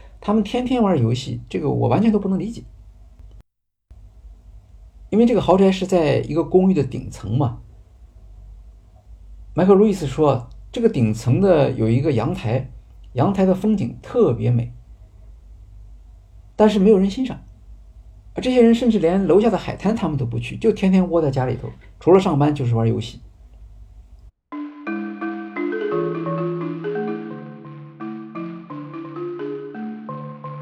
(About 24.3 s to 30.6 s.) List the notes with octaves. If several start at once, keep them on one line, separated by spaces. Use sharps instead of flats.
D4
G#3 E4
G#3 E4
D4 F4
A4
G#4
E3 F4
E4
E3
F4
D4 E4
G#4
A3
E4
D3
D3
A3 E4
F3 E4
D3 D4
E4
D3
F4
D4 G#4
A3
D3
D3